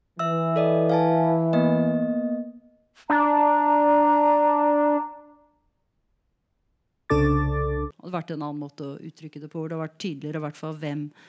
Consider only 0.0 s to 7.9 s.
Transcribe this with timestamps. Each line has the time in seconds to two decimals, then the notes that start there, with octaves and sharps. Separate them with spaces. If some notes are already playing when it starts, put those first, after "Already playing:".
0.19 E3 E5 E6
0.56 A4 D5 D#5
0.90 F5 G#5 A5
1.53 A#3 B3 D#5
3.10 D4 A#5
7.10 C2 C#3 D4 A4 D6 A6